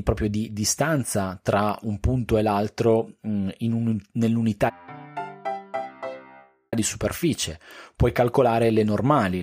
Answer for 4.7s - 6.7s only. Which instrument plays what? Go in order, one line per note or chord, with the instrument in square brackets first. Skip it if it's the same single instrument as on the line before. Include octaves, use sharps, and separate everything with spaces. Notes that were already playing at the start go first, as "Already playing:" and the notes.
Already playing: [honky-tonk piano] F2
D3
G3 F5 A5
G3 E5 G5
C2 E5 G5
C2 C5 E5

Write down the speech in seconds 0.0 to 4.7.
proprio di distanza tra un punto e l'altro mh, mm, un, nell'unità